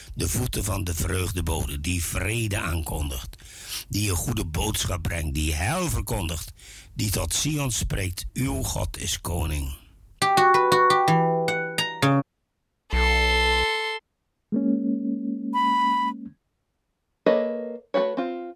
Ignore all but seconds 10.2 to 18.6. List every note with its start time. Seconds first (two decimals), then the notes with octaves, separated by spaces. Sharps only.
10.22 G4
10.37 F#4
10.54 B4
10.72 F#4
10.90 G4
11.08 E3
11.48 F#5
11.78 A#5
12.02 C#3
12.93 B1 A4 C6
14.52 G#3 A#3 C#4
15.54 B5
17.26 A#3 A4 B4 C#5 D#5
17.94 A3 C4 F#4 B4 C#5
18.17 C4 F4